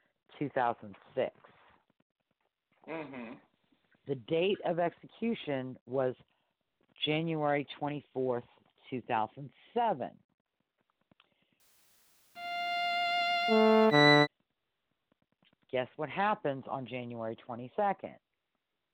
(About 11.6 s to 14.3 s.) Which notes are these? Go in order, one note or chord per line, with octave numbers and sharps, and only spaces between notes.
F5
A3
D3 B6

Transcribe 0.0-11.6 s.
2006. Mhm. The date of execution was January 24th, 2007.